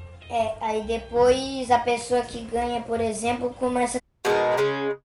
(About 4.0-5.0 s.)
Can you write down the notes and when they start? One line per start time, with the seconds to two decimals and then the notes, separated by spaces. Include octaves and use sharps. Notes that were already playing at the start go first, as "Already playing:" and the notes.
4.25 B2 G#3 D#4 A#4
4.57 C#3 G#3 C#4